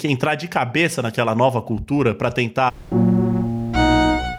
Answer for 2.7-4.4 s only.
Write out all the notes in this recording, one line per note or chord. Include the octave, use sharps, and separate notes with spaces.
A#2 F#3
B1 D#4 F#5